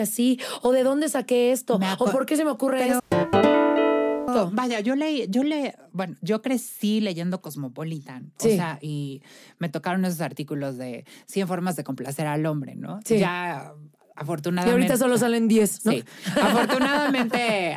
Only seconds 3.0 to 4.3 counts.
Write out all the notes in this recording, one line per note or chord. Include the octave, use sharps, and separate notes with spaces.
D3 F3 E4
G3 B3 A4 E5
B3 D4
E4
A4 E5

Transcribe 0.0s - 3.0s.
así o de dónde saqué esto o por qué se me ocurre Pero,